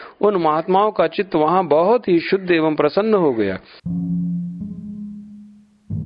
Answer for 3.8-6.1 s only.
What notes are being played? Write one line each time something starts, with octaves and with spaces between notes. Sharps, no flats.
F3 C4 C#4
G#3
A2 D#3 G#3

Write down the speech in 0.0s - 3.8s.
उन महात्माओं का चित्त वहाँ बहुत ही शुद्ध एवं प्रसन्न हो गया।